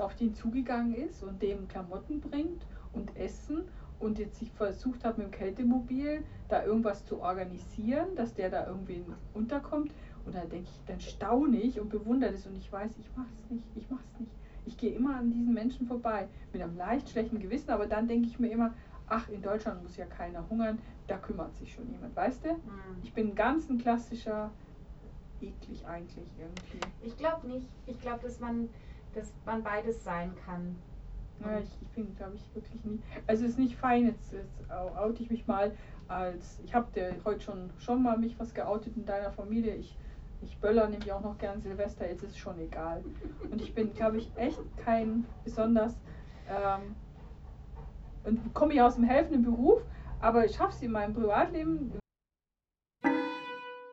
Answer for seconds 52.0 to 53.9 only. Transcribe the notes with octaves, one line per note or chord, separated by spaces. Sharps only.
C#4 D#4 B4 B6